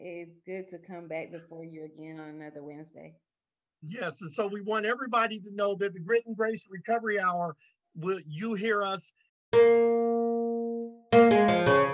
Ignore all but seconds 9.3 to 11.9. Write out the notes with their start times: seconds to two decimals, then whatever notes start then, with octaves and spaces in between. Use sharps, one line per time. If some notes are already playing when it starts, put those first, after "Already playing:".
9.53 A#3
11.13 A#3
11.31 G#3
11.48 F3
11.66 C#3